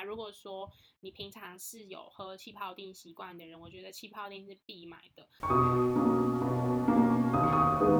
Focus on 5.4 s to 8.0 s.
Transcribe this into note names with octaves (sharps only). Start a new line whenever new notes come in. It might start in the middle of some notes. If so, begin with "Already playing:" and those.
C#6
B2 D#6
A#3 C#4
B2
A#3 C#4
D#2 D#6
C#6
D#6
D#3 G#3 B3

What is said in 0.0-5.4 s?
如果说你平常是有喝气泡锭习惯的人，我觉得气泡锭是必买的。